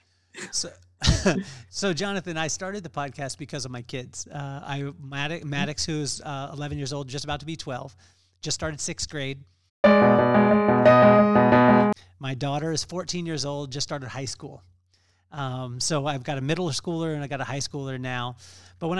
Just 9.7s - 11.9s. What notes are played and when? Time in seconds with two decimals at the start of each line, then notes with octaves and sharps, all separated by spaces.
9.84 G#3 D5
10.02 B2
10.18 B2
10.34 G#3
10.51 G#3
10.68 B2
10.85 B2 D#5
11.02 G#3
11.19 G#3
11.35 B2
11.52 B2
11.68 G#3